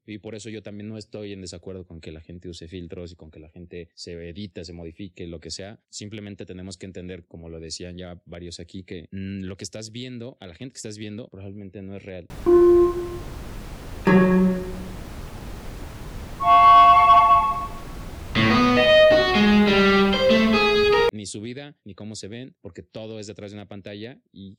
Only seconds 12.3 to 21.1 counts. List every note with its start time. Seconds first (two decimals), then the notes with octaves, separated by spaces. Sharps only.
12.46 F4
14.07 F#3
16.41 F5 A5 C#6
18.37 A2
18.50 B3
18.77 D#5
19.12 F#4
19.35 G#3
19.67 G3
20.14 C5
20.30 A3
20.54 G#4
20.93 A#4